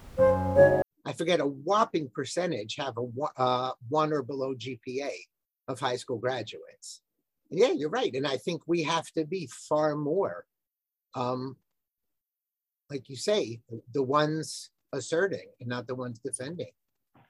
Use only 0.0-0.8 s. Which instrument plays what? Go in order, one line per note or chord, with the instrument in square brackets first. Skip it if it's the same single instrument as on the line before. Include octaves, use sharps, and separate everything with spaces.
[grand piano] F#2 [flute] C5
[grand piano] C#3 G#3 D#4 F#4 [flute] C#5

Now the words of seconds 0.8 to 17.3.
I forget a whopping percentage have a uh, one or below GPA of high school graduates. Yeah, you're right. And I think we have to be far more, um, like you say, the ones asserting and not the ones defending.